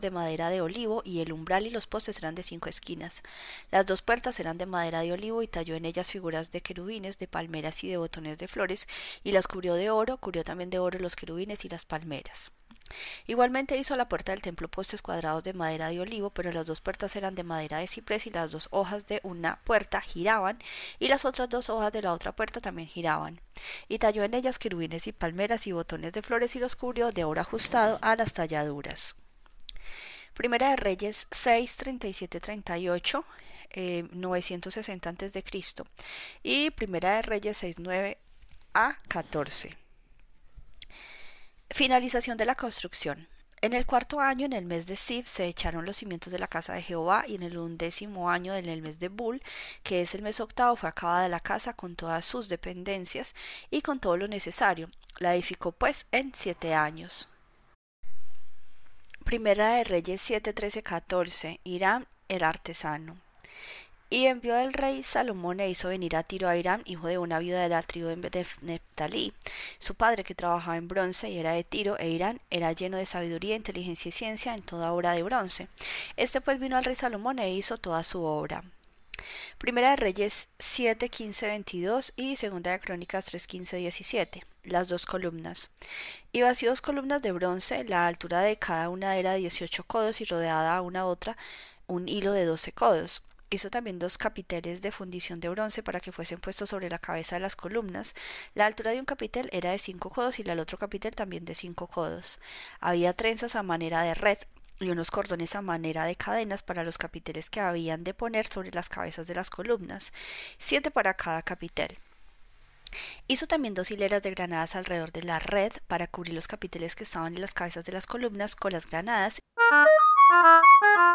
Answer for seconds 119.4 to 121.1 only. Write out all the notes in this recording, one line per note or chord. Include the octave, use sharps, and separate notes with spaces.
A#4
D4
D#5
D#6
C#6
F4
E4
C#6
G#4
F4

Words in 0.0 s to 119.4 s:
de madera de olivo y el umbral y los postes eran de cinco esquinas. Las dos puertas eran de madera de olivo y talló en ellas figuras de querubines, de palmeras y de botones de flores y las cubrió de oro, cubrió también de oro los querubines y las palmeras. Igualmente hizo la puerta del templo postes cuadrados de madera de olivo, pero las dos puertas eran de madera de ciprés y las dos hojas de una puerta giraban y las otras dos hojas de la otra puerta también giraban. Y talló en ellas querubines y palmeras y botones de flores y los cubrió de oro ajustado a las talladuras. Primera de Reyes 6, 37, 38, 960 a.C. y Primera de Reyes 6, 9 a 14. Finalización de la construcción. En el cuarto año, en el mes de Sif, se echaron los cimientos de la casa de Jehová, y en el undécimo año, en el mes de Bul, que es el mes octavo, fue acabada la casa con todas sus dependencias y con todo lo necesario. La edificó pues en siete años. Primera de Reyes 7, 13, 14. Irán el artesano. Y envió el rey Salomón e hizo venir a Tiro a Irán, hijo de una viuda de la tribu de Neftalí. Su padre, que trabajaba en bronce y era de Tiro, e Irán era lleno de sabiduría, inteligencia y ciencia en toda obra de bronce. Este pues vino al rey Salomón e hizo toda su obra. Primera de Reyes 7, 15, 22 y Segunda de Crónicas 3, 15, 17. Las dos columnas. Y vació dos columnas de bronce, la altura de cada una era 18 codos y rodeada a una otra un hilo de 12 codos. Hizo también dos capiteles de fundición de bronce para que fuesen puestos sobre la cabeza de las columnas. La altura de un capitel era de cinco codos y la del otro capitel también de cinco codos. Había trenzas a manera de red y unos cordones a manera de cadenas para los capiteles que habían de poner sobre las cabezas de las columnas, siete para cada capitel. Hizo también dos hileras de granadas alrededor de la red para cubrir los capiteles que estaban en las cabezas de las columnas con las granadas